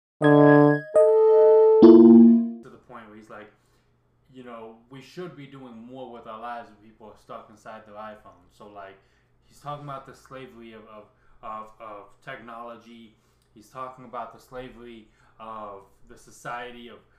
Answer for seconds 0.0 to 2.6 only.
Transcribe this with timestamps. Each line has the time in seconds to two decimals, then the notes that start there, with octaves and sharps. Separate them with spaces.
0.22 D3 D#5 G#6
0.96 A4 D#5
1.82 A#3 E4 F4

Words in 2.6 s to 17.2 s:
to the point where he's like, you know, we should be doing more with our lives if people are stuck inside their iPhone. So like, he's talking about the slavery of of, of, of technology. He's talking about the slavery of the society of